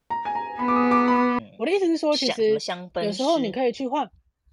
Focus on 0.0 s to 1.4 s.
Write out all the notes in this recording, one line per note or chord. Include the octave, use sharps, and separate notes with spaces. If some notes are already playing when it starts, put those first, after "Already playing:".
A#5
G#5
A#5
B3 B5
D6
D#6
D6
B5